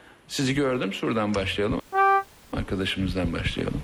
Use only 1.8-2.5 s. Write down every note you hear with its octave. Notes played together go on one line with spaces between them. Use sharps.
G4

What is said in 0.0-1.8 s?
Sizi gördüm. Şuradan başlayalım.